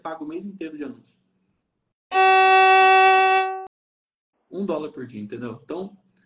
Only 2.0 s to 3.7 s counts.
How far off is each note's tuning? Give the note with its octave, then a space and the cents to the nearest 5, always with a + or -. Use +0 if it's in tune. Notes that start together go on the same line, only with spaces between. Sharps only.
F#4 +45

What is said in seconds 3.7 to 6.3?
Um dólar por dia, entendeu? Então,